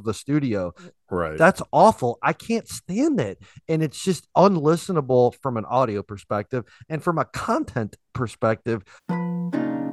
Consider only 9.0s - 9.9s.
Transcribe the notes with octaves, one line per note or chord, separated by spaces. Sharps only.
F3 B4 B5
B1 A#2 C#3 D4 D#4 F4